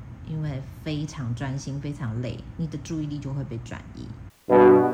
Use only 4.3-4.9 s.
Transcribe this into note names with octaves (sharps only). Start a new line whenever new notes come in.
G2 B2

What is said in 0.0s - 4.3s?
因为非常专心，非常累，你的注意力就会被转移。